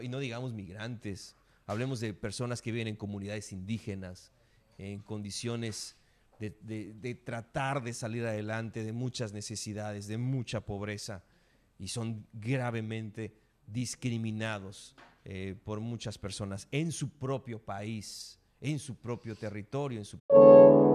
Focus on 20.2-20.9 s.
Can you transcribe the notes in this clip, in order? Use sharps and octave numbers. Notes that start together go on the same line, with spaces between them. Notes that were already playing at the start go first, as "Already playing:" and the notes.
E2 D3 G#3 B3 A4 C#5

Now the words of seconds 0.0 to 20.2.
Y no digamos migrantes, hablemos de personas que viven en comunidades indígenas, en condiciones de, de, tratar de salir adelante, de muchas necesidades, de mucha pobreza, y son gravemente discriminados eh, por muchas personas en su propio país, en su propio territorio, en su